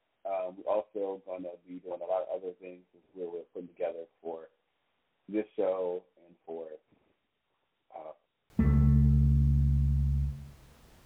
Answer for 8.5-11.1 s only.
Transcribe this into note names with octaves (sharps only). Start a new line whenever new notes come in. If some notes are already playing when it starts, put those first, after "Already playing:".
C#2 A3